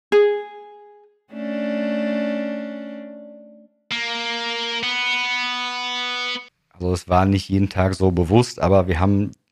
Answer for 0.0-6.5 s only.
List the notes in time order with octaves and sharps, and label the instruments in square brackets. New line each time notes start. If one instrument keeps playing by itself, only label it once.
[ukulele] G#4
[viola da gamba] A3 C#4 D4
[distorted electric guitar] A#3
B3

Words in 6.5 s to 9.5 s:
also es war nicht jeden Tag so bewusst, aber wir haben